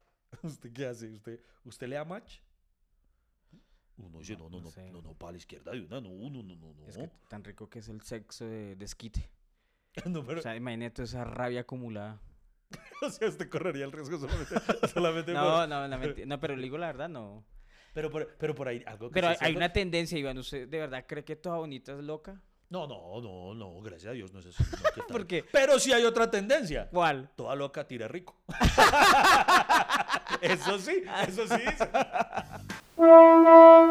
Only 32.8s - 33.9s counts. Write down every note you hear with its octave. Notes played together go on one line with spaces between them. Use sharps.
E4
E4